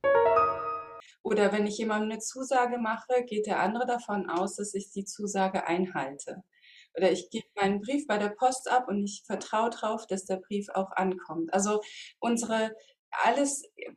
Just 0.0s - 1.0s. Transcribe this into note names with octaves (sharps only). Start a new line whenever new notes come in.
C#5
A#4
E5
D#6